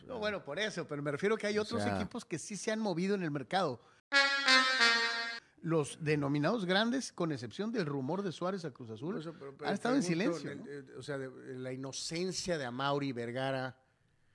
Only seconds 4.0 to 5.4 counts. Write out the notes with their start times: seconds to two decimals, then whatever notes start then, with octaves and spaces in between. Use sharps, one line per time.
4.13 C#4
4.46 C4
4.80 A#3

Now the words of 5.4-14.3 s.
Los denominados grandes, con excepción del rumor de Suárez a Cruz Azul, eso, pero- pero han estado en silencio. el- ¿no? el- o sea, de- la inocencia de Amauri Vergara.